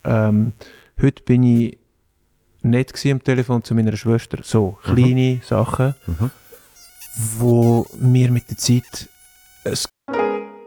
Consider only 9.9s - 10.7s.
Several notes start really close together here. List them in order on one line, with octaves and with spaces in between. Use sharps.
C#4 B3 A#4 G#3 G#4